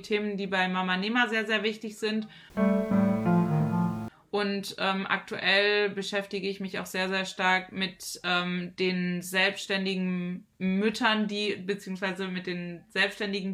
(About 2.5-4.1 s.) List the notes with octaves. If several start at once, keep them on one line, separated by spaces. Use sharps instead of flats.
G3 A3
A2 G3
F3 F4
D#3
A2
F3